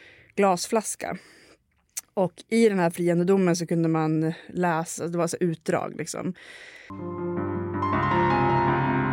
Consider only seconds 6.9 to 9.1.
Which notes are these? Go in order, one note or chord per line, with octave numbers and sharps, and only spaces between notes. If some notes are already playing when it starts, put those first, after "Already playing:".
Already playing: G2 C6
F3
F3
G2
G2
G2
C6
C#2 C#6
C6
F3 A#5
C3 G#5
C3 A#5
C#2
C3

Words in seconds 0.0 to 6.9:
glasflaska. Och i den här friande domen så kunde man läsa, det var så utdrag liksom.